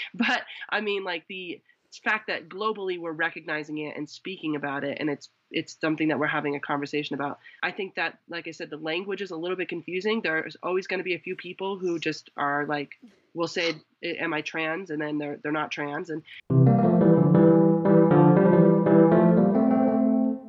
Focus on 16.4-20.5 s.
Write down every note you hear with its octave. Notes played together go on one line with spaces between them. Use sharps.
C3 E3
G3 A#3
A#3
F3 A3
E3 G3
D3 F3
E3 G3
E3 G3
D3 F3
G3
F3
E3 G3
E3 G3
F3 A3
G3 A#3
A3 C4
A3 C4
A3 C4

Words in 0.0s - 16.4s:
But I mean, like the fact that globally we're recognizing it and speaking about it, and it's it's something that we're having a conversation about. I think that, like I said, the language is a little bit confusing. There's always going to be a few people who just are like, will say, "Am I trans?" and then they're they're not trans, and